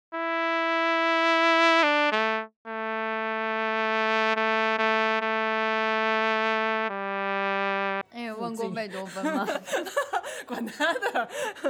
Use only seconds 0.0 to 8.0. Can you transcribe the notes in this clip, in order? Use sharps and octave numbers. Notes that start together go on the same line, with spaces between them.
E4
D4
A3
A3
A3
A3
A3
G3